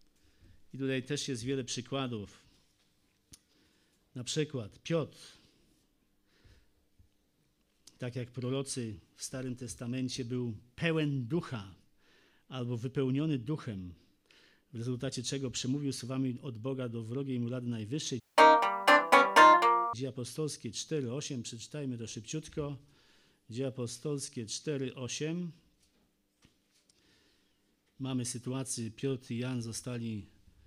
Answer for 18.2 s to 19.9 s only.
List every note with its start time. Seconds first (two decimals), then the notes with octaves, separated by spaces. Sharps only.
18.38 A#3 C#4 D#4
18.62 G3
18.87 E3 C4 D4
19.12 G3 B3 C#4
19.36 F3 D#4 F4
19.62 A#3